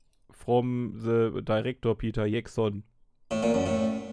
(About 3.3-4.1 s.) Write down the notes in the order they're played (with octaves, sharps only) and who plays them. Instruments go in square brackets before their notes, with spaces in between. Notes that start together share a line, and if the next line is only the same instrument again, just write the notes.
[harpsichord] A2
A#2
F#2
A2